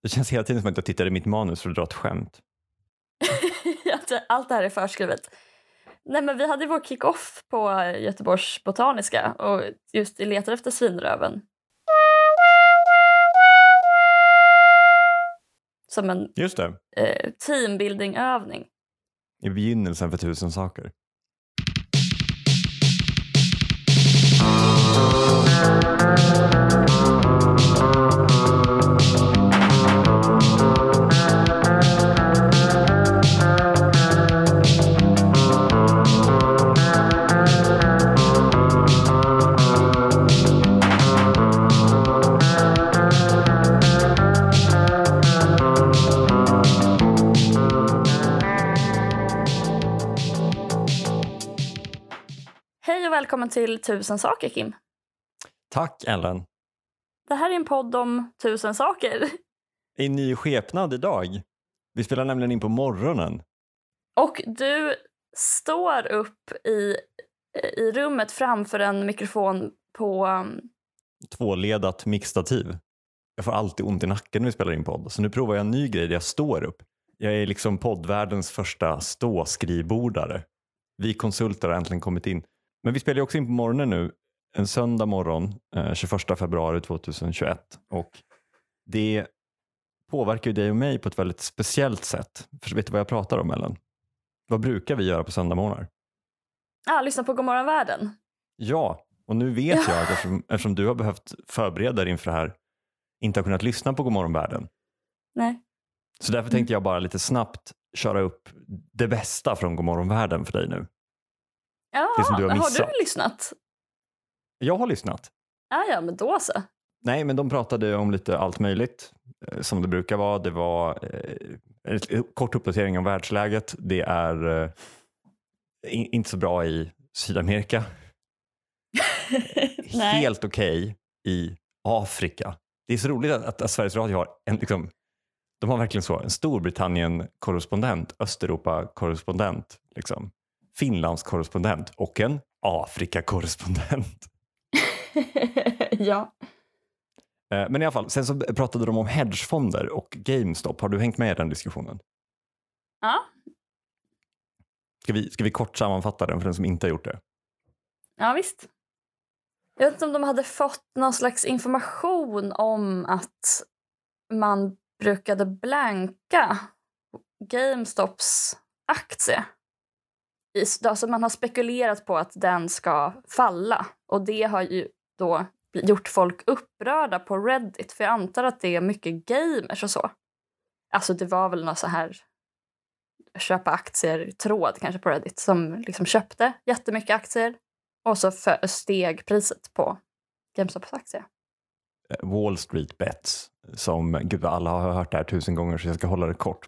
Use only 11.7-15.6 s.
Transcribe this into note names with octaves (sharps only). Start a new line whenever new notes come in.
D#5
F5
F5
F#5
F5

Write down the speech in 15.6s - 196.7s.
som en eh, teambuilding-övning i begynnelsen för tusen saker. Till Tusen saker, Kim. Tack Ellen. Det här är en podd om tusen saker. I ny skepnad idag. Vi spelar nämligen in på morgonen. Och du står upp i, i rummet framför en mikrofon på... um, Tvåledat mixtativ. Jag får alltid ont i nacken när vi spelar in podd. Så nu provar jag en ny grej där jag står upp. Jag är liksom poddvärldens första ståskrivbordare. Vi konsulter har äntligen kommit in. Men vi spelar ju också in på morgonen nu. En söndag morgon, eh, 21 februari 2021. Och det påverkar ju dig och mig på ett väldigt speciellt sätt. För vet du vad jag pratar om Ellen? Vad brukar vi göra på söndagmorgnar? Ah, lyssna på Godmorgon världen. Ja, och nu vet jag eftersom, eftersom du har behövt förbereda dig inför det här inte har kunnat lyssna på Godmorgon världen. Nej. Så därför tänkte jag bara lite snabbt köra upp det bästa från Godmorgon världen för dig nu. Ja, Det som du har har missat. du lyssnat? Jag har lyssnat. Ah, ja, men då så. Nej, men de pratade om lite allt möjligt eh, som det brukar vara. Det var eh, en kort uppdatering om världsläget. Det är eh, in, inte så bra i Sydamerika. Helt okej i Afrika. Det är så roligt att, att, att Sveriges Radio har en, liksom, de har verkligen så, en Storbritannien-korrespondent, Östeuropa-korrespondent, liksom, Finlands-korrespondent och en Afrika-korrespondent. ja. Eh, Men i alla fall, sen så pratade de om hedgefonder och GameStop. Har du hängt med i den diskussionen? ja. Ska vi, ska vi kort sammanfatta den för den som inte har gjort det? Ja, visst. Jag vet inte om de hade fått någon slags information om att man brukade blanka GameStops aktie. Alltså man har spekulerat på att den ska falla och det har ju då gjort folk upprörda på Reddit för jag antar att det är mycket gamers och så. Alltså det var väl någon så här köpa aktier-tråd kanske på Reddit som liksom köpte jättemycket aktier och så för, steg priset på GameStops aktie. Eh, Wall Street Bets, som gud alla har hört det här tusen gånger så jag ska hålla det kort.